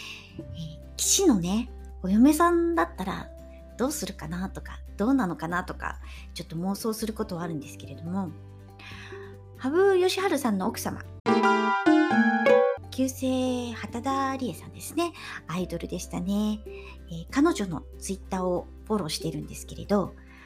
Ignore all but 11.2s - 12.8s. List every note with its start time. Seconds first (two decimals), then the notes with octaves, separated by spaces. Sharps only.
11.26 A3 A#3 E4 G4 G#4 B5
11.43 G4 F6
11.86 D#4 F4 G#5 F#6
12.11 A3 A#3 G5 G#5 G#6
12.46 B4 C#5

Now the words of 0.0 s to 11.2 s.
えー、騎士のね、お嫁さんだったらどうするかなとか、どうなのかなとか、ちょっと妄想することはあるんですけれども、羽生善治さんの奥様、